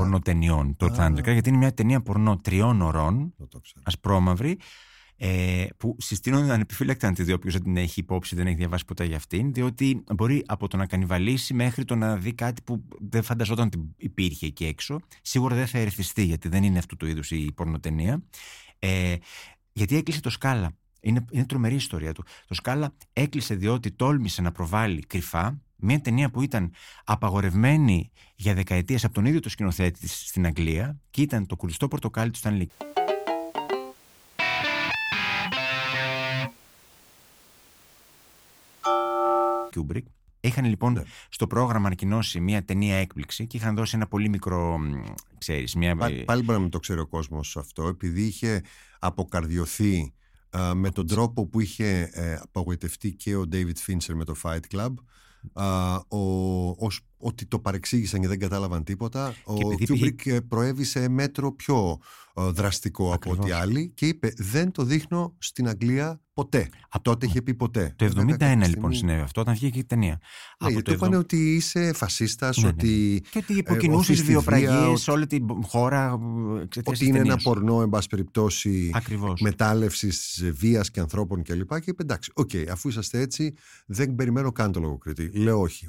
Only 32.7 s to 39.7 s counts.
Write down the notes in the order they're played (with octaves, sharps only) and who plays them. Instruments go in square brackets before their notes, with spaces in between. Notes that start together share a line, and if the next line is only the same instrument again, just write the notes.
[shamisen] D4
F3 G#4 F#5
G4 G#4 D#5
E4 A#4 G#5
D3 A#5
C4 G4
[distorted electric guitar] E4 F#4
D4 E4
G#5 A5
G3 G#4
C4 E5
C3
[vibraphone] F4 D5 G5 A5 D6 E6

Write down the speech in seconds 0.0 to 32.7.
πορνοτενιών, το Α. Thundercrack, γιατί είναι μια ταινία πορνό τριών ωρών, Δεν το ξέρω. ασπρόμαυρη, ε, που συστήνω ανεπιφύλακτα να τη δει όποιος δεν την έχει υπόψη, δεν έχει διαβάσει ποτέ για αυτήν, διότι μπορεί από το να κανιβαλίσει μέχρι το να δει κάτι που δεν φανταζόταν ότι υπήρχε εκεί έξω. Σίγουρα δεν θα ερεθιστεί, γιατί δεν είναι αυτού του είδους η πορνοτενία. Ε, γιατί έκλεισε το σκάλα. Είναι, είναι τρομερή η ιστορία του. Το σκάλα έκλεισε διότι τόλμησε να προβάλλει κρυφά μια ταινία που ήταν απαγορευμένη για δεκαετίες από τον ίδιο το σκηνοθέτη της στην Αγγλία και ήταν το κουριστό πορτοκάλι του Stanley